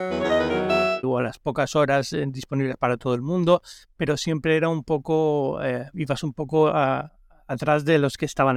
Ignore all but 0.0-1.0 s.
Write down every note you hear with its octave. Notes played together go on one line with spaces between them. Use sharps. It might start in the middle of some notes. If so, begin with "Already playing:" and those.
Already playing: F#3
E2 B4
C#5
E2
D#5
D#3 B4
F#3 A#4
E2 E5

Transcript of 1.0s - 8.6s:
o a las pocas horas eh, disponibles para todo el mundo, pero siempre era un poco, eh, ibas un poco a, atrás de los que estaban